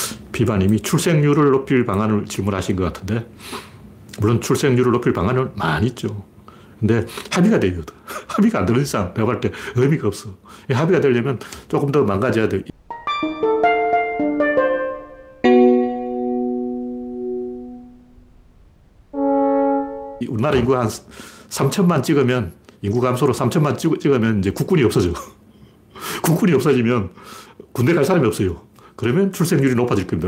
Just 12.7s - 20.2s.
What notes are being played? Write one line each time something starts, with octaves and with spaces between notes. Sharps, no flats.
A#5
D6
D#4
A4
F5
F5
D4
D5
C5
B3 F#4
C#4 A4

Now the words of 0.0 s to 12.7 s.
비바님이 출생률을 높일 방안을 질문하신 것 같은데, 물론 출생률을 높일 방안은 많이 있죠. 근데 합의가 돼요. 합의가 안 되는 이상 내가 볼 때 의미가 없어. 합의가 되려면 조금 더 망가져야 돼.